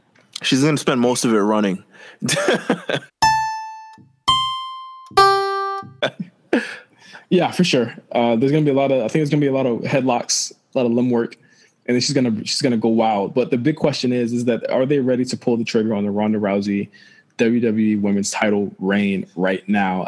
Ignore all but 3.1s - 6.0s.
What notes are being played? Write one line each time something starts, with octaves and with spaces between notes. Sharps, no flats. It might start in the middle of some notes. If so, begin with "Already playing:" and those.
A5
C6
G4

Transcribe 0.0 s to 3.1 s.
She's going to spend most of it running.